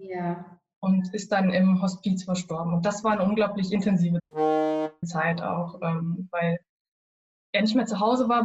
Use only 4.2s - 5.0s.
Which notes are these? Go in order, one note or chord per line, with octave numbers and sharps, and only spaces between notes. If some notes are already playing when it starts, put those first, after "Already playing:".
D#3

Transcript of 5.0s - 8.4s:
Zeit auch, ähm, weil er nicht mehr zu Hause war,